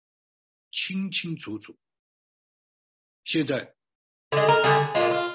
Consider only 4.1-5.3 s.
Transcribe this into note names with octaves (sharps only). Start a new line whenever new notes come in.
D3 G#3 G#4
A#4
D3 G3 G#4
A#2 F3 G#3 F4
F4